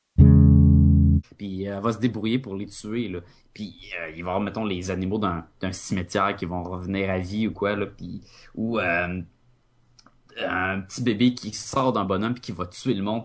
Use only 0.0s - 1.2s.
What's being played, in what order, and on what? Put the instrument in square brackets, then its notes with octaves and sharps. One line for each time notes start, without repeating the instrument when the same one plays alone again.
[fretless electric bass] E2 C#3 G#3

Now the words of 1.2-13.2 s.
Puis euh, elle va se débrouiller pour les tuer, là. Puis euh, il va avoir, mettons, les animaux d'un, d'un cimetière qui vont revenir à vie ou quoi, là. Puis, ou euh, un petit bébé qui sort d'un bonhomme puis qui va tuer le monde.